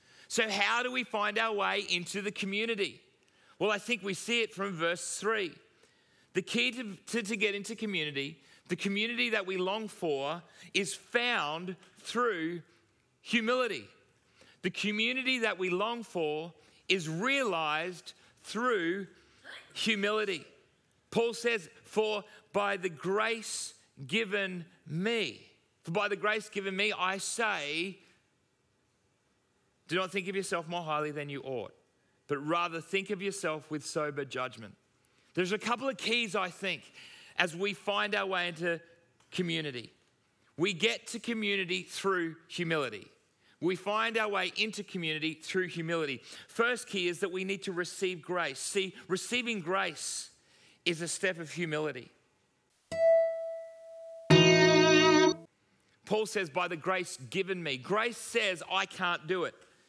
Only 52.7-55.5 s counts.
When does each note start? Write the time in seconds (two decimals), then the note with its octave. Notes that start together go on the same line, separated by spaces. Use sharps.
52.92 E5
54.31 A2 E3 D#4 F#4